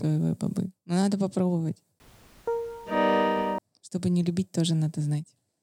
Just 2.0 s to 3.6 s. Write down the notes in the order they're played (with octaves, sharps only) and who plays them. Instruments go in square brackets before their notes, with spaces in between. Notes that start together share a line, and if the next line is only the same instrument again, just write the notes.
[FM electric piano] A#4
[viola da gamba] G3 B3 D5 [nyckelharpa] D#4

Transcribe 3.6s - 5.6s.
Чтобы не любить, тоже надо знать.